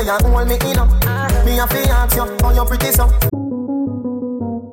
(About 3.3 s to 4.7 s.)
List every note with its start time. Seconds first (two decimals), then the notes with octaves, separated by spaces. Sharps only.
3.32 G#2 C#4
3.51 B3
3.68 C#4
3.87 G#2 B3
4.04 B3
4.22 B3
4.40 G2 A#3